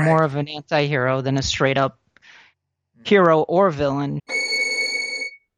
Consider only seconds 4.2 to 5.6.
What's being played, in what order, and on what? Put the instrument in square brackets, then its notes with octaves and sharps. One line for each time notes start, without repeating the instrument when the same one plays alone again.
[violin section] C#7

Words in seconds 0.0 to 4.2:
more of an anti-hero than a straight up hero or villain.